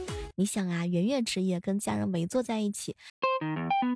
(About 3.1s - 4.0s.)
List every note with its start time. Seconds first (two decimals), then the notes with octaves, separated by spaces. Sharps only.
3.23 C5
3.41 D#3
3.56 E2
3.71 G5
3.82 B3